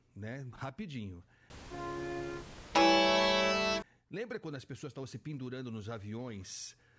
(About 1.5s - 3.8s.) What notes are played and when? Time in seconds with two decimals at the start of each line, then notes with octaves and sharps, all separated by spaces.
1.71 C#3 F4
2.76 E3 G3 A3 E4 C#5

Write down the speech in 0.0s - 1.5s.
né, rapidinho.